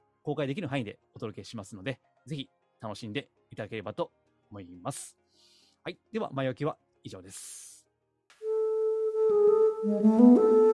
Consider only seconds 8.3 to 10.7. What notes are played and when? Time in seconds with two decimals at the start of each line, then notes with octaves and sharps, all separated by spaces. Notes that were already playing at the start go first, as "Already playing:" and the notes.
8.42 A4
9.13 A4
9.31 G#4
9.48 A4
9.84 G#3
10.01 A3
10.19 B3
10.36 A4